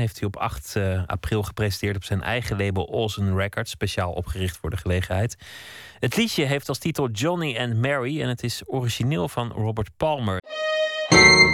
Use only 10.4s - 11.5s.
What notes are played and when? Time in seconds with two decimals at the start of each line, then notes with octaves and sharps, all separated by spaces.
10.50 D#5
11.12 D#2 A2 D#3 F#3 A4 B6 C7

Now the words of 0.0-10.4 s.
Heeft hij op 8 eh, april gepresenteerd op zijn eigen label Olsen Records, speciaal opgericht voor de gelegenheid. Het liedje heeft als titel Johnny and Mary en het is origineel van Robert Palmer,